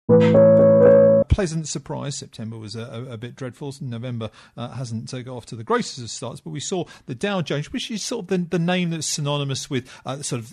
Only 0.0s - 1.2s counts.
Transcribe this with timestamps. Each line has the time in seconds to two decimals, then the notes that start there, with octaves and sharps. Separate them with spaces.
0.09 A2 E3 B4
0.34 C#5
0.59 C#5
0.80 B4
0.85 C#5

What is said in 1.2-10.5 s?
pleasant surprise. September was a, a, a bit dreadful. November uh, hasn't uh, got off to the greatest of starts, but we saw the Dow Jones, which is sort of the, the name that's synonymous with uh, sort of